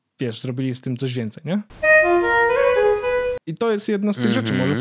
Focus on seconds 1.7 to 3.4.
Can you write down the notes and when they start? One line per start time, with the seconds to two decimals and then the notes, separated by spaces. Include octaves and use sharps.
1.83 D#5
2.03 F4
2.23 A#4
2.49 B4
2.57 C#5
2.64 B4
2.76 G#4
3.03 B4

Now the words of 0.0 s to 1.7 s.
wiesz, zrobili z tym coś więcej, nie?